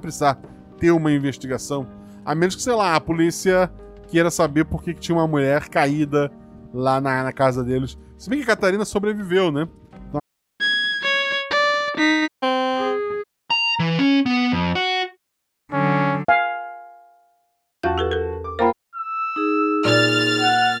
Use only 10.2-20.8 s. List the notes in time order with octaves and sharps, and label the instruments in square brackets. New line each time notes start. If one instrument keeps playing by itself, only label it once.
[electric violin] G#6
C#5 G#6
D5
D#4 B6
[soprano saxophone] C4
[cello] G#4
[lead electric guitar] A#5
E3
C#4
B3
F2
F#4
[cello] D3 F#3 [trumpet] C#4
[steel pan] F5 G#5
[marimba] E2 G6 [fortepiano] F3 F#4 A5
[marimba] G4 A4 B4
A4 A#4
[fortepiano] D6
[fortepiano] A#3 F4 F5 [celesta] A#4 G5 B5 [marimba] C5
[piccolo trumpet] E6
[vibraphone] D#4 G#4
[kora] A#2 [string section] F6 A6
[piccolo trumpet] F#5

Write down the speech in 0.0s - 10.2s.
precisar ter uma investigação. A menos que, sei lá, a polícia queira saber por que, tinha uma mulher caída lá na, na, casa deles. Se bem que a Catarina sobreviveu, né? Então